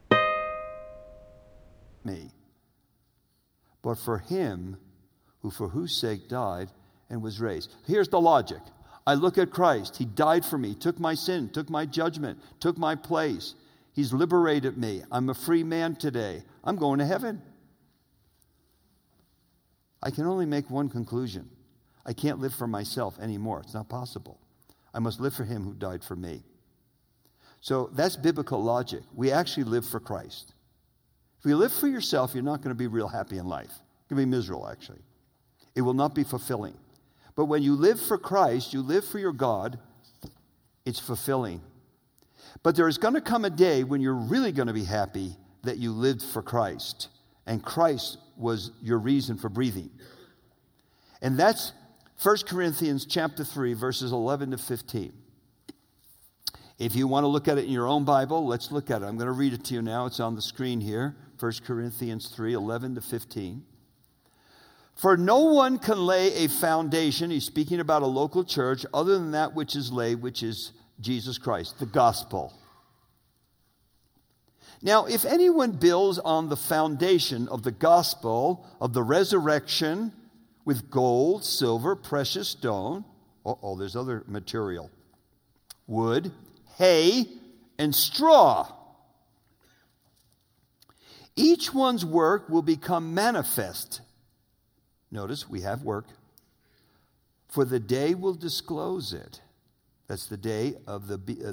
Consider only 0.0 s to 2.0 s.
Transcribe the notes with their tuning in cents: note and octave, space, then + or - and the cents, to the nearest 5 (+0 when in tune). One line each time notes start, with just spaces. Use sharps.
C5 +0 D#5 +0